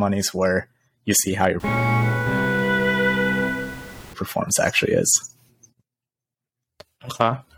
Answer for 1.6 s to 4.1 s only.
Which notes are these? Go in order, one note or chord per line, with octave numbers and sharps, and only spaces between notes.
A#2 G#3 C#4
B4
C3 G3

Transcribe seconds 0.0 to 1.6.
money is where you see how your